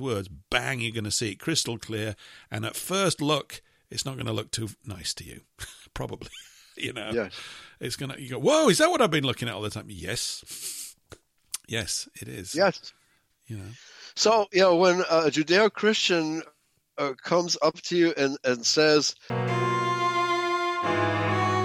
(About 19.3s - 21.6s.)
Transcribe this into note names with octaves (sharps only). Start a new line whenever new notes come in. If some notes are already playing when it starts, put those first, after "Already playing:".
Already playing: B2 F#3 A#3
F4
G#2 E3 G#3 F4
F#4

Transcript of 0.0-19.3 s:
words, bang, you're going to see it crystal clear. And at first look, it's not going to look too nice to you, probably. you know, yes. it's going to, you go, whoa, is that what I've been looking at all the time? Yes. Yes, it is. Yes. You know. So, you know, when a Judeo Christian uh, comes up to you and, and says,